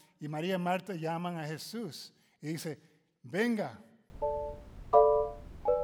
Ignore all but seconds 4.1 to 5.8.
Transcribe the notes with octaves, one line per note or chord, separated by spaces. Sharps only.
A4 D5 A5
A4 D5 F5 B5 D6
B4 D5 G#5